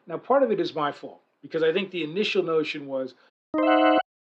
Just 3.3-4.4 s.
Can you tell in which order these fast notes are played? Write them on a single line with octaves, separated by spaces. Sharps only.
D#4 C5 E5 F#5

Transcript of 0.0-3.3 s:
Now, part of it is my fault because I think the initial notion was